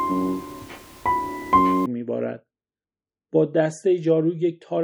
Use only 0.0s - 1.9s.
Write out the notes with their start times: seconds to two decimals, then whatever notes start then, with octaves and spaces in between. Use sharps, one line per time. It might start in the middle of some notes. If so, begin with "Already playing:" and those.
Already playing: C6
0.09 F#2
1.06 B5
1.53 F#2 C6